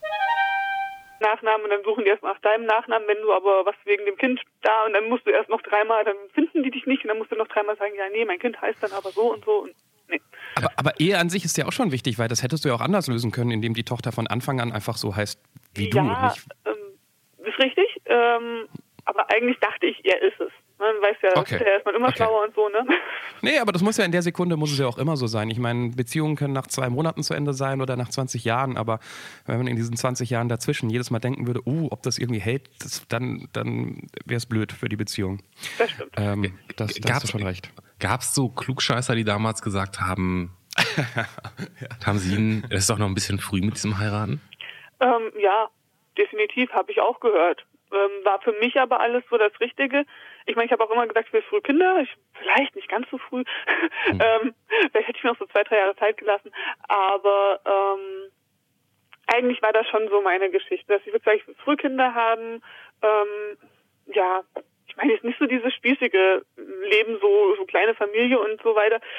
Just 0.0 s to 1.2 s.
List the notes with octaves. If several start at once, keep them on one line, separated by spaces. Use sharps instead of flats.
D#5
G#5
G5
A#5
G5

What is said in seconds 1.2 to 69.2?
Nachnamen und dann suchen die erstmal nach deinem Nachnamen, wenn du aber was wegen dem Kind da und dann musst du erst noch dreimal, dann finden die dich nicht und dann musst du noch dreimal sagen, ja, nee, mein Kind heißt dann aber so und so und nee. Aber, aber Ehe an sich ist ja auch schon wichtig, weil das hättest du ja auch anders lösen können, indem die Tochter von Anfang an einfach so heißt wie ja, du. Nicht? Ähm, ist richtig, ähm, aber eigentlich dachte ich, er ist es. Man weiß ja, okay. der ist man immer okay. schlauer und so, ne? Nee, aber das muss ja in der Sekunde, muss es ja auch immer so sein. Ich meine, Beziehungen können nach zwei Monaten zu Ende sein oder nach 20 Jahren, aber wenn man in diesen 20 Jahren dazwischen jedes Mal denken würde, uh, ob das irgendwie hält, das, dann, dann wäre es blöd für die Beziehung. Das stimmt. Ähm, das, da hast du schon recht. Gab es so Klugscheißer, die damals gesagt haben, ja. haben sie ihn, es ist doch noch ein bisschen früh mit diesem Heiraten? Ähm, ja, definitiv, habe ich auch gehört. Ähm, war für mich aber alles so das Richtige. Ich meine, ich habe auch immer gesagt, ich will früh Kinder. Ich, vielleicht nicht ganz so früh. Hm. ähm, vielleicht hätte ich mir noch so zwei, drei Jahre Zeit gelassen. Aber ähm, eigentlich war das schon so meine Geschichte, dass ich wirklich früh Kinder haben. Ähm, ja, ich meine jetzt nicht so dieses spießige Leben, so so kleine Familie und so weiter.